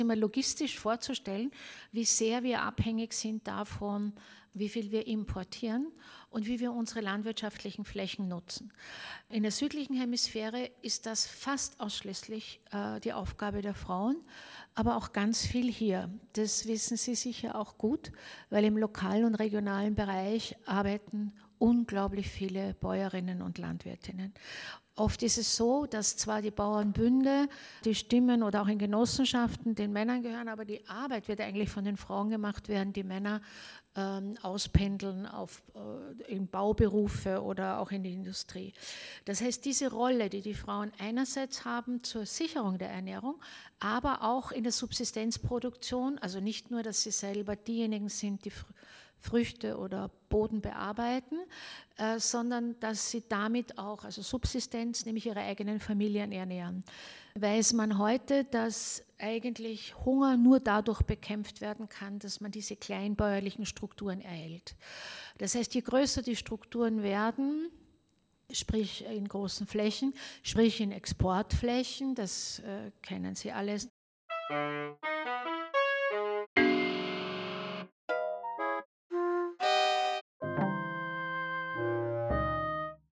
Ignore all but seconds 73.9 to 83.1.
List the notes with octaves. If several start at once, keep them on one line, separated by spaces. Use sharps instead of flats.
E5
D3
D#4
B3
E4
C#5
G#3
F#3 G#3 B3 D4 F#4 G#4 F5 C7
G3 B4 D#5 F5
A#5
E4 G#4 C#5
F4
G4 D#5 F#5
G#1 F4 C5 D#5
D3 E3 G3 A#5 C6
A#2 D#4 B4
C#2 D#3 D#5